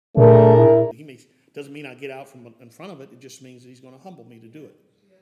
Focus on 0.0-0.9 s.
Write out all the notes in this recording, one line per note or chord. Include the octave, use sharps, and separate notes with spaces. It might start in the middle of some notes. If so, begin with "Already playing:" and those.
A#2 A3 D4 G#4 A#4
E4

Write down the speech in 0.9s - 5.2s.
He makes doesn't mean I get out from in front of it. It just means that He's going to humble me to do it.